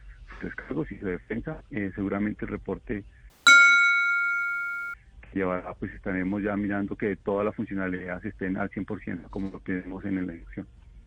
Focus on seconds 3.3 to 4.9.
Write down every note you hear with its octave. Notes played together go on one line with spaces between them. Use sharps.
F6 C#7